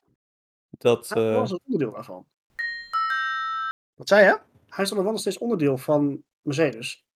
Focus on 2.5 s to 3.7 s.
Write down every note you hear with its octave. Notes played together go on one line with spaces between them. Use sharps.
A#6
E6
G6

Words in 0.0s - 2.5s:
Dat, Hij eh, was een onderdeel daarvan.